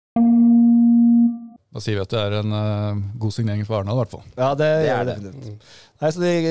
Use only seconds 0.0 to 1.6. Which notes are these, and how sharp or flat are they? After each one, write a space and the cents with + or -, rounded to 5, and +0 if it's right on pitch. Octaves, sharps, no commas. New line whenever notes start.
A#3 +15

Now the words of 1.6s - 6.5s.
Da sier vi at det er en uh, god signering for Arendal, i hvert fall. Ja, det, Det gjør er det det. Nei, Så de